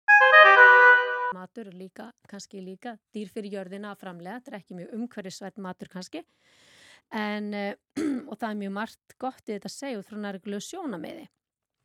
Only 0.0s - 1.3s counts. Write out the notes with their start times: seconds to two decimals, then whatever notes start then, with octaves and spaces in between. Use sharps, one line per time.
0.09 G#5
0.21 C5
0.33 D#5
0.45 G4
0.57 B4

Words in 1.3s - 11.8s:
matur og líka, kannski líka dýr fyrir jörðina að framlega, þetta er ekki mjög umhverfisvært matur kannski. En e, og það er mjög margt gott í þetta segju frá nærglu sjónamiði